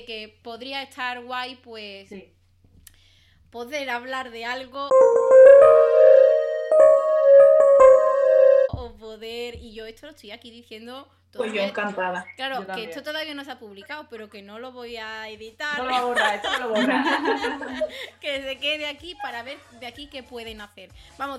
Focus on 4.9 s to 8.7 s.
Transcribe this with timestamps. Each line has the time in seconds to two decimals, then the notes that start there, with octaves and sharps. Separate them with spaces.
4.91 C5
5.01 A#4
5.16 C5
5.31 C5
5.46 C#5
5.62 D#5
6.72 D#5
6.80 C#5
7.40 D#5
7.60 C#5
7.80 C5